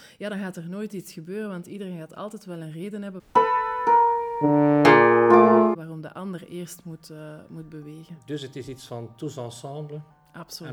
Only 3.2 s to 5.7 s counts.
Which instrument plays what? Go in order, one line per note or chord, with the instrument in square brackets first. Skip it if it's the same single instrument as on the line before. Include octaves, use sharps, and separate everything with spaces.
[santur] A4 B4 B5
A#4
[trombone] D3
[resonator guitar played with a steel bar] A#2 [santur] G#4 D5
[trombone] A3 [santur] F4 D6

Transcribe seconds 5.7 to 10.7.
waarom de ander eerst moet, uh, moet bewegen. Dus het is iets van tous ensemble Absoluut.